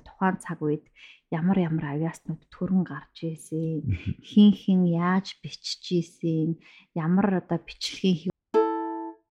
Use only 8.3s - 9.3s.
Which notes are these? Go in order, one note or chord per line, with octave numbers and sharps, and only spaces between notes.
E4 A4